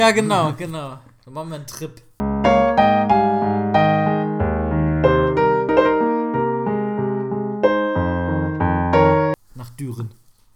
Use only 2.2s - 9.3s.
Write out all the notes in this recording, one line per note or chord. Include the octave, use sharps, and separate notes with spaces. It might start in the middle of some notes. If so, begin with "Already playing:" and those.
Already playing: C#2
A#3 C#5 F5
G#2 D#5 G5
G3 F5 G#5
G#2
D#3 D#5 G5
G#3
D#2
D#3
C3 C5
G3 A#4
D#4 A#4
C5
A#4
A#3
C3 A#4
G#3
C3
G#3
D#4 C5
F2
D#3
F2
D#3 A#4 C#5